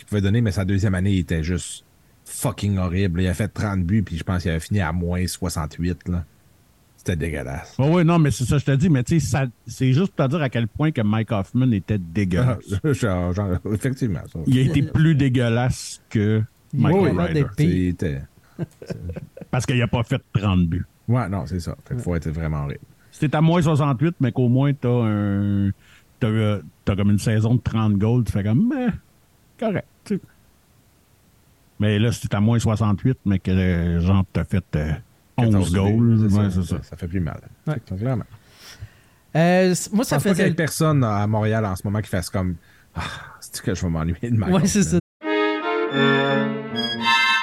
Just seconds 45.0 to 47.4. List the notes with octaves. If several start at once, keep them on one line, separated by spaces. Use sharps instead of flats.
D#4 G#4
D#4 F4 A4
C#3 A#3 A6
A3
A#2 G#6
A#5 C6 E6 G6 A6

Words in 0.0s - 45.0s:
qu'il pouvait donner, mais sa deuxième année, il était juste fucking horrible. Il a fait 30 buts, puis je pense qu'il avait fini à moins 68. Là. C'était dégueulasse. Ouais, ouais, non, mais c'est ça, je te dis, mais tu sais, c'est juste pour te dire à quel point que Mike Hoffman était Ah, dégueulasse. genre, genre, effectivement. ça. Il a été plus dégueulasse que Ryder. C'était- Parce qu'il n'a pas fait 30 buts. Ouais, non, c'est ça. Fait qu'il faut être vraiment horrible. C'était à moins 68, mais qu'au moins, t'as un. T'as, t'as comme une saison de 30 goals, tu fais comme. Mais, correct. Mais là, c'était à moins 68, mais que euh, genre, t'as fait euh, 11 14 buts, goals. Ouais, ça, ça. Ça fait plus mal. Ouais. Fait Clairement. Euh, moi, ça pense pas qu'il y faisait. ait personne à Montréal en ce moment qui fasse comme Ah, c'est que je vais m'ennuyer de Mike Ouais, c'est ça.